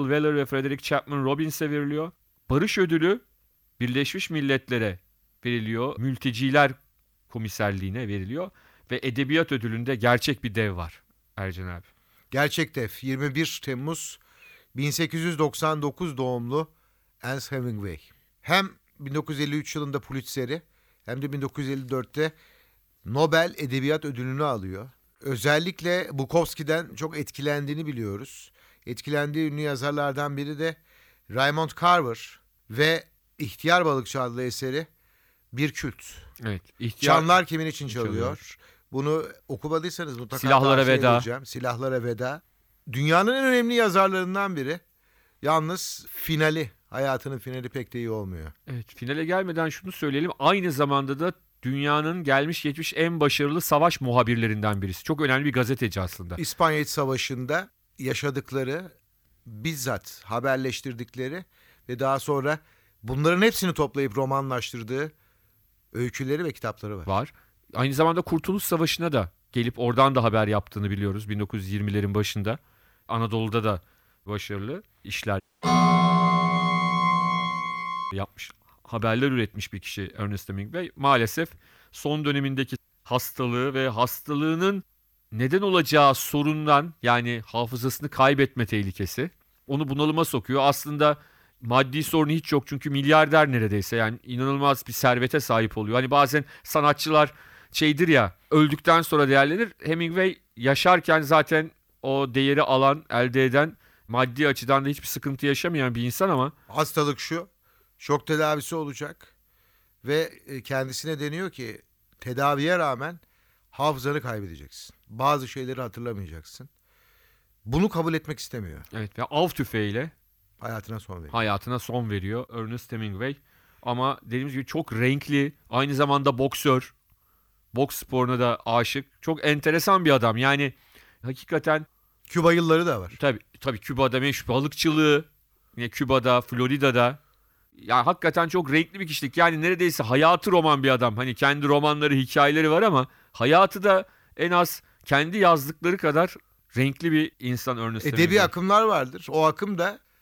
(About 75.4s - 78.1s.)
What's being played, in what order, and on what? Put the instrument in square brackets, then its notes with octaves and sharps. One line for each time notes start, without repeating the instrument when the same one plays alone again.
[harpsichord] A#1 E2 B3 [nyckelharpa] C6 C#6